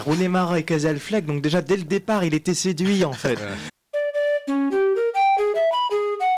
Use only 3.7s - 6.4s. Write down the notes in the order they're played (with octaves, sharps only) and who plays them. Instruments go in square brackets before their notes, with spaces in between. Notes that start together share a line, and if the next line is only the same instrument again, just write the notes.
[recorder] D5
D5
C#4
G4
A#4
G5
G#4
E5
B5
G#4
F#5